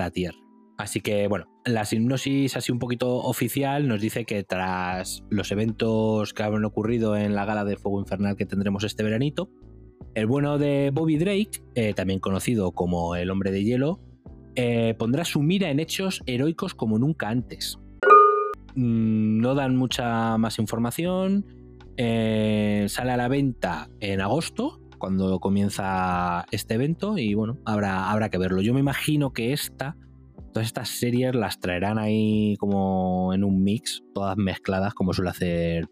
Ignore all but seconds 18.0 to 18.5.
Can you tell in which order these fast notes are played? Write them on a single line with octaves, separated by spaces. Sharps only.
C5 G#4 A4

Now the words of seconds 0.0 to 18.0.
la Tierra. Así que, bueno, la hipnosis así un poquito oficial nos dice que tras los eventos que han ocurrido en la gala del fuego infernal que tendremos este veranito, el bueno de Bobby Drake, eh, también conocido como el hombre de hielo, eh, pondrá su mira en hechos heroicos como nunca antes.